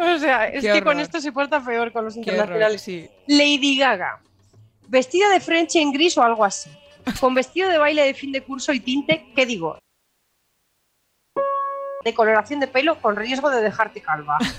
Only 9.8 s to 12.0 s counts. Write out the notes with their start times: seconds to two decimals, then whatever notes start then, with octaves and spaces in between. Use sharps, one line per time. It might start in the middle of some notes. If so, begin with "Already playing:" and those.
11.36 C#5